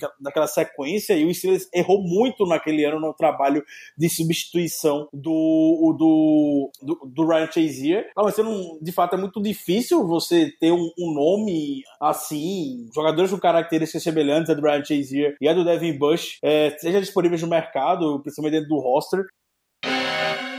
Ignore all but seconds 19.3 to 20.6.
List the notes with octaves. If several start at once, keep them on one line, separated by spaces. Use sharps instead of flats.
C4 G4 C#5 D#5 F#5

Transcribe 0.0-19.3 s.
daquela sequência, e o Steelers errou muito naquele ano no trabalho de substituição do, do, do, do Ryan Chazier. Não, mas não, de fato é muito difícil você ter um, um nome assim, jogadores com características semelhantes a do Ryan Chazier e a do Devin Bush, é, seja disponíveis no mercado, principalmente dentro do roster.